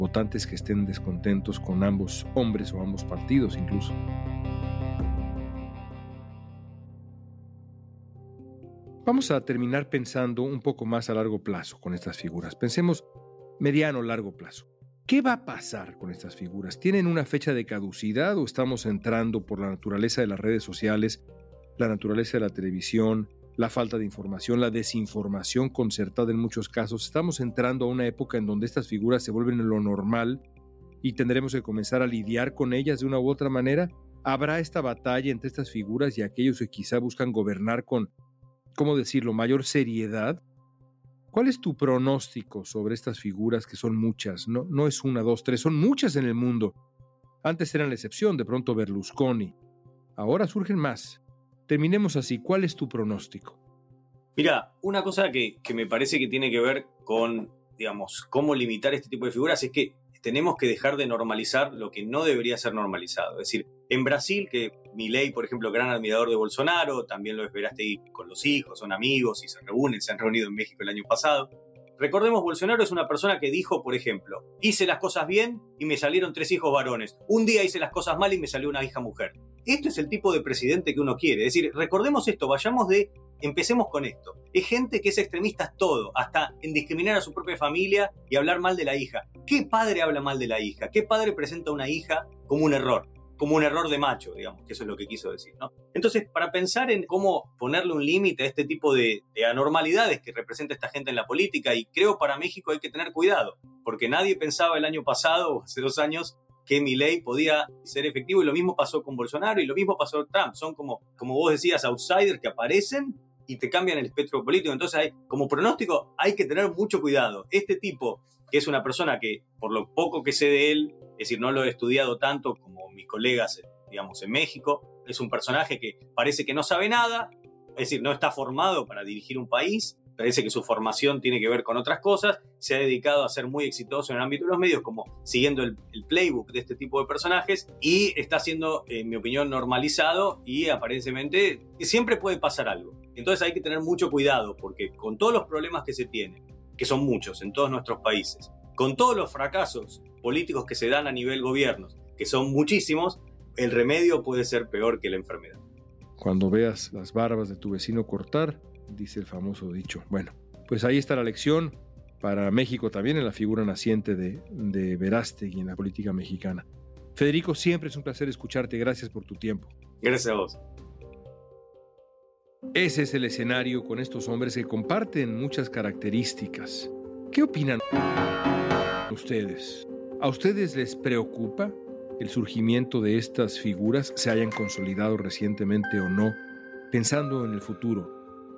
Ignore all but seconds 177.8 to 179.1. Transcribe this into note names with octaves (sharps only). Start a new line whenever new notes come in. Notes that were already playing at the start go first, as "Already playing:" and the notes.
Already playing: C#5
E2 C#3 F#3
F#1
E2 C#3 F#3
F#1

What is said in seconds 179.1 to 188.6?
ustedes? ¿A ustedes les preocupa el surgimiento de estas figuras, se hayan consolidado recientemente o no, pensando en el futuro?